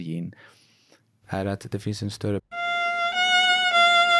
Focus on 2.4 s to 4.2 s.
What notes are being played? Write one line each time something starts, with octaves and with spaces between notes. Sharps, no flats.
F5
F#5
F5